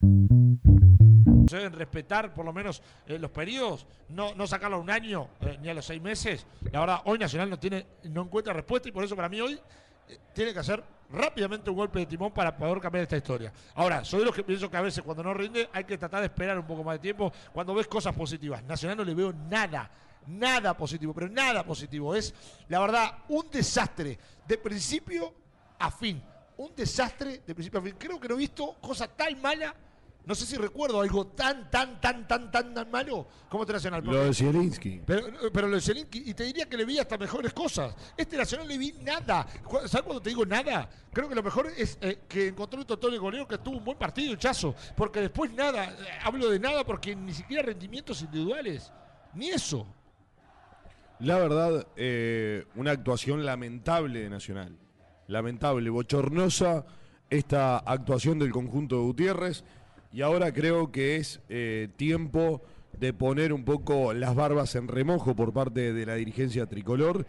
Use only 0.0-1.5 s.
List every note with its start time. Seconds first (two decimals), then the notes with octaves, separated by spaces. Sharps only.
0.03 G2
0.30 B2
0.65 C2 G2 D4
0.82 F#2
1.00 A2
1.26 D#1 B1 A#3 D4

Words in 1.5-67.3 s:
se deben respetar, por lo menos los periodos, no, no sacarlo a un año ni a los seis meses. La verdad, hoy Nacional no tiene, no encuentra respuesta y por eso para mí hoy tiene que hacer rápidamente un golpe de timón para poder cambiar esta historia. Ahora, soy de los que pienso que a veces cuando no rinde hay que tratar de esperar un poco más de tiempo cuando ves cosas positivas. Nacional no le veo nada, nada positivo, pero nada positivo. Es, la verdad, un desastre de principio a fin. Un desastre de principio a fin. Creo que no he visto cosa tan mala No sé si recuerdo algo tan, tan, tan, tan, tan, tan malo como este Nacional. Lo de Zielinski. pero, pero lo de Zelinski, y te diría que le vi hasta mejores cosas. Este Nacional le vi nada. ¿Sabes cuando te digo nada? Creo que lo mejor es eh, que encontró un Totó de goleo que tuvo un buen partido, Chazo. Porque después nada. Eh, Hablo de nada porque ni siquiera rendimientos individuales. Ni eso. La verdad, eh, una actuación lamentable de Nacional. Lamentable, bochornosa esta actuación del conjunto de Gutiérrez. Y ahora creo que es eh, tiempo de poner un poco las barbas en remojo por parte de la dirigencia tricolor.